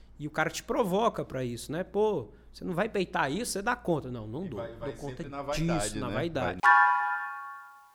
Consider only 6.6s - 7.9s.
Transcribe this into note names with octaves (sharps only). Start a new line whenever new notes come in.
G#5 B5 C#6 F6 G6 A6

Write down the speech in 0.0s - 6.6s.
E o cara te provoca para isso, né? Pô, você não vai peitar isso, você dá conta. Não, não dou. Vai, vai dou conta na vaidade, disso, né? na vaidade.